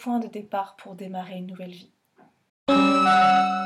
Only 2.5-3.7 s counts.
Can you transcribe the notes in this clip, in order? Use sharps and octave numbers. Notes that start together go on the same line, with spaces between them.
G3 C#4 E6
F#5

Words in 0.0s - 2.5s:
point de départ pour démarrer une nouvelle vie.